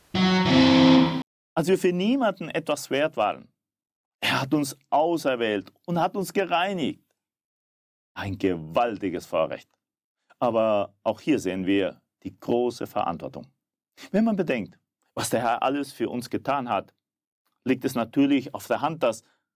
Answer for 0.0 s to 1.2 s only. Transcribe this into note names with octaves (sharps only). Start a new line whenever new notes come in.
F#3
E3 C4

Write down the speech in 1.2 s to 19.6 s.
als wir für niemanden etwas wert waren. Er hat uns auserwählt und hat uns gereinigt. Ein gewaltiges Vorrecht. Aber auch hier sehen wir die große Verantwortung. Wenn man bedenkt, was der Herr alles für uns getan hat, liegt es natürlich auf der Hand, dass